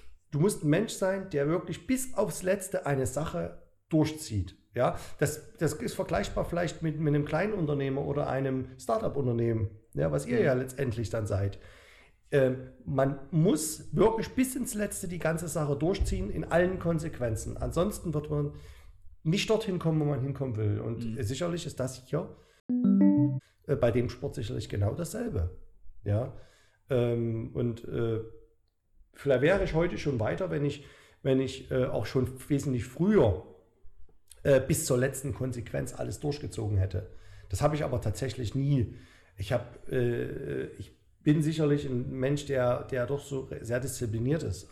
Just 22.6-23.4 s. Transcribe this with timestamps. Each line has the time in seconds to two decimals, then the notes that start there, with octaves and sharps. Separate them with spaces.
22.69 B3
22.84 G3
23.01 D4
23.17 C3